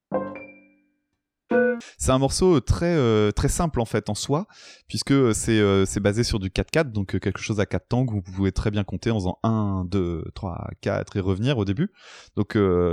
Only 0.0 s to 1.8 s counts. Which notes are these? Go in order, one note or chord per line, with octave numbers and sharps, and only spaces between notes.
G1 C5
D7
A#3 B4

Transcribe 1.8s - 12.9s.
c'est un morceau très euh, très simple en fait en soi, puisque c'est euh, c'est basé sur du 4-4, donc quelque chose à 4 temps que vous pouvez très bien compter en faisant 1, 2, 3, 4 et revenir au début. Donc